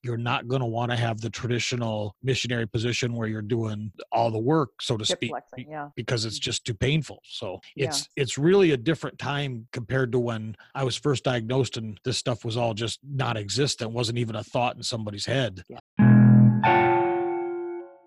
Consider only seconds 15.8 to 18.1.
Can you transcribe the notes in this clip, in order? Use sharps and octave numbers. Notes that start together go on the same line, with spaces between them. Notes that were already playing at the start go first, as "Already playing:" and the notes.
B2 G#3
F4 C#5 F#5 G5 A5